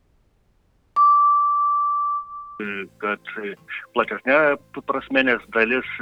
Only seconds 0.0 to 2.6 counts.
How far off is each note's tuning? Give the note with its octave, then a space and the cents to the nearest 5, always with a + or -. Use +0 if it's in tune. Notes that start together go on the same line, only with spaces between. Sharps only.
D6 -10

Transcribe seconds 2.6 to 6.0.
kad e, platesnė prasme, nes dalis